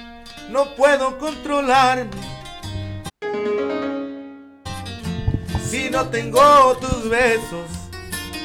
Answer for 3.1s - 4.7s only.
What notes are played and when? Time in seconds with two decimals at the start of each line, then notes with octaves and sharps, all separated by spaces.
3.22 G#4
3.33 G#3
3.45 G#3
3.58 C#4
3.69 D#4
3.82 C#4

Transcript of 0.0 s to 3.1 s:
No puedo controlarme.